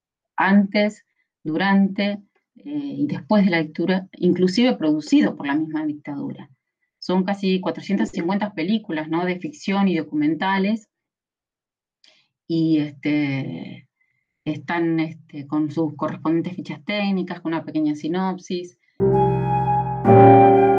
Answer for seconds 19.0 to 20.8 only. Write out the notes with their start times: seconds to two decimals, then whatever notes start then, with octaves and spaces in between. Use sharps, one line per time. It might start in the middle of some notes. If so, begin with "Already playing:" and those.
Already playing: C2 C3 F3
19.13 G#5
20.05 A#2 G3 C#4 F4 G5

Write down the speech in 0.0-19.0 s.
antes, durante eh, y después de la dictadura, inclusive producido por la misma dictadura. Son casi 450 películas ¿no? de ficción y documentales y este, están este, con sus correspondientes fichas técnicas, con una pequeña sinopsis,